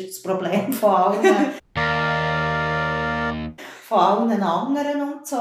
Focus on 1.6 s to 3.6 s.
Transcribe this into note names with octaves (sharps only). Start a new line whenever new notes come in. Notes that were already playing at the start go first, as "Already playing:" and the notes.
D#2 A#4 D5 F5